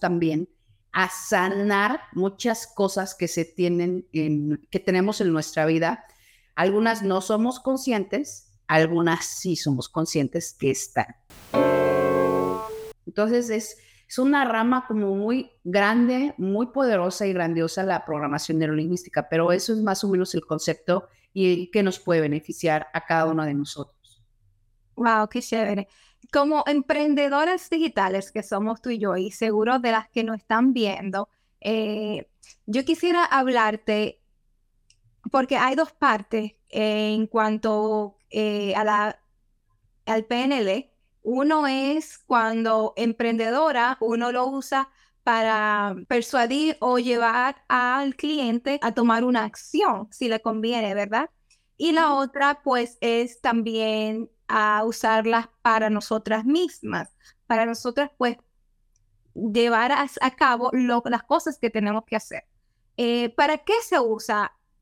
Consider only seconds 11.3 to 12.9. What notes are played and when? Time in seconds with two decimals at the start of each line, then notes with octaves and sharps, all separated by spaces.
11.54 F#2 C#3 A3 C#4 D4 C5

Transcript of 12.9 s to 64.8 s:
Entonces es es una rama como muy grande, muy poderosa y grandiosa la programación neurolingüística, pero eso es más o menos el concepto y que nos puede beneficiar a cada uno de nosotros. Wow, qué chévere. Como emprendedoras digitales que somos tú y yo, y seguro de las que nos están viendo, eh, yo quisiera hablarte, porque hay dos partes en cuanto eh, a la, al PNL, uno es cuando emprendedora, uno lo usa para persuadir o llevar al cliente a tomar una acción, si le conviene, ¿verdad? Y la otra, pues, es también a usarlas para nosotras mismas, para nosotras, pues, llevar a, cabo las cosas que tenemos que hacer. Eh, ¿Para qué se usa